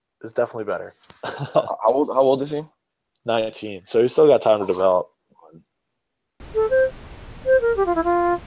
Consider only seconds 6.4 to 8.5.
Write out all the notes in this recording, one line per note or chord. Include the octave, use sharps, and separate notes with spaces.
A4
C5
C5
A#4
G4
F4
E4
F4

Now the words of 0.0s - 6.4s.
is definitely better. how old how old is he? 19. So he's still got time to develop.